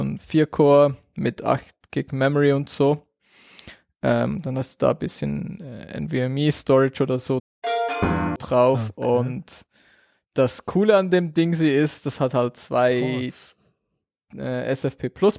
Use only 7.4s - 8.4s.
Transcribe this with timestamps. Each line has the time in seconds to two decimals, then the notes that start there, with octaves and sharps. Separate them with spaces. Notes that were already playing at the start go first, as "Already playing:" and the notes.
7.64 A#4 F5
7.88 D4 F4 F6
8.02 E2 G2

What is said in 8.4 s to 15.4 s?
drauf Okay. und das Coole an dem Ding sie ist, das hat halt zwei äh, SFP Plus